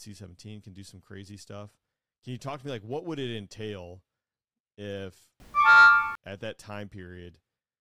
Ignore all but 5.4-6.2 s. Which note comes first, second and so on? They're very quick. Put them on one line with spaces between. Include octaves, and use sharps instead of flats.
D6 C#6 A5 F6